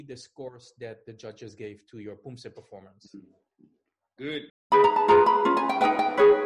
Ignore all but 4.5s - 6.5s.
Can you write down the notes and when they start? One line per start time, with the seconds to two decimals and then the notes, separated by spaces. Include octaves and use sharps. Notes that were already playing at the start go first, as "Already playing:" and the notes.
4.72 D#4 G#4 B4 B5
4.84 A#5
4.96 A5
5.08 F4 G#4 B4 A#5
5.26 B5
5.45 C#4 F4
5.57 G#5
5.69 G5
5.81 D#4 G#4 B4 G5
5.99 G5
6.17 D#4 G#4 B4 C#5